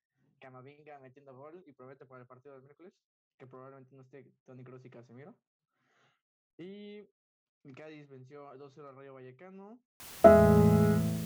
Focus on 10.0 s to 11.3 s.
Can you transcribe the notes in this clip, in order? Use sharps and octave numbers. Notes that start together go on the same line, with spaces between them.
E2 A2 G#3 E5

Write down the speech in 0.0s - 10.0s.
Camavinga metiendo gol y promete para el partido del miércoles, que probablemente no esté Tony Kroos y Casemiro. Y Cádiz venció 2-0 al Rayo Vallecano.